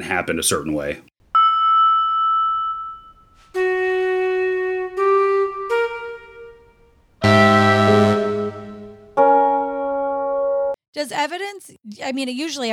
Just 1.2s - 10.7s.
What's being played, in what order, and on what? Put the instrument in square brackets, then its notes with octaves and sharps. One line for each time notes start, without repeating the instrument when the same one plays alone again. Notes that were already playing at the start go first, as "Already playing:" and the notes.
[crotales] E6
[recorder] F#4
G4
A#4
[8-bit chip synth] G#2 [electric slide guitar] G4 [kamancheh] E5
[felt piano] G#3
[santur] C#4 A#4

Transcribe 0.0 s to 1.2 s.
happened a certain way.